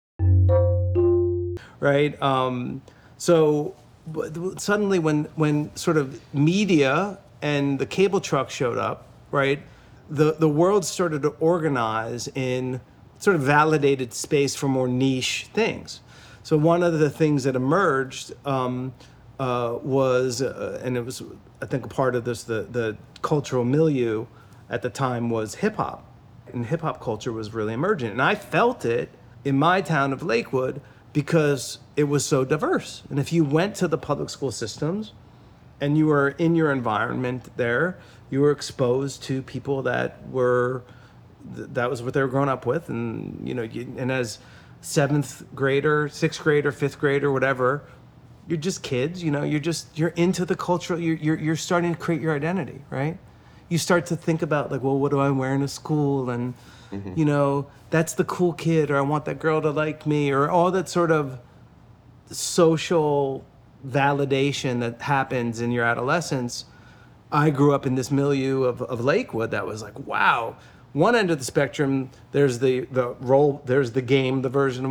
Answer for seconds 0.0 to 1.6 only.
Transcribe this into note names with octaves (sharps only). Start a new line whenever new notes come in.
F#2
C5
F4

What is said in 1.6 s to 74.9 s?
right? Um, so suddenly, when when sort of media and the cable truck showed up, right? The the world started to organize in sort of validated space for more niche things. So one of the things that emerged um, uh, was, uh, and it was, I think, a part of this, the the cultural milieu at the time was hip hop, and hip hop culture was really emergent, and I felt it in my town of Lakewood because it was so diverse. And if you went to the public school systems, and you were in your environment there, you were exposed to people that were that was what they were growing up with, and you know, you, and as seventh grader, sixth grader, fifth grader, whatever, you're just kids. You know, you're just you're into the cultural. You're you're, you're starting to create your identity, right? You start to think about like, well, what do I wear in a school, and you know, that's the cool kid, or I want that girl to like me, or all that sort of social validation that happens in your adolescence. I grew up in this milieu of, of Lakewood that was like, wow. One end of the spectrum, there's the the role, there's the game, the version of